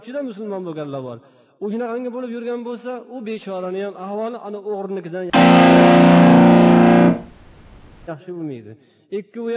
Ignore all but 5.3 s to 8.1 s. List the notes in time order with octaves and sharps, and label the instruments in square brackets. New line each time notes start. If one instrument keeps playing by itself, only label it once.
[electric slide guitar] A#2 F3 C4